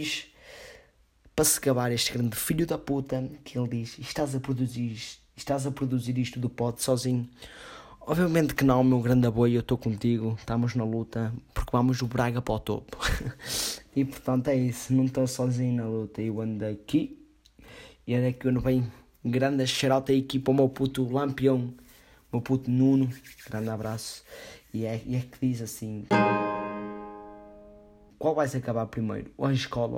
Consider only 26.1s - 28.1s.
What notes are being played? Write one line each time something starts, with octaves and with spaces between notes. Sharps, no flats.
G#3 D#4 C5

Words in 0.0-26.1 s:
diz, para se acabar este grande filho da puta, que ele diz, estás a produzir, estás a produzir isto do pod sozinho. Obviamente que não, meu grande aboio, eu estou contigo, estamos na luta, porque vamos do Braga para o topo. e portanto é isso, não estou sozinho na luta, eu ando aqui, e é daqui onde vem grande xerota equipa, o meu puto Lampião, o meu puto Nuno, grande abraço. E é, e é que diz assim: